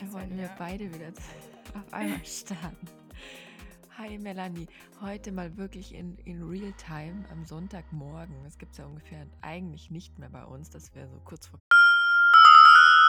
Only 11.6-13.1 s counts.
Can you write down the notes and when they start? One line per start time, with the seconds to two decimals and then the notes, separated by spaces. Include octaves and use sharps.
11.71 F6
12.34 E6
12.45 D#6
12.55 E6
12.65 F6
12.75 F#6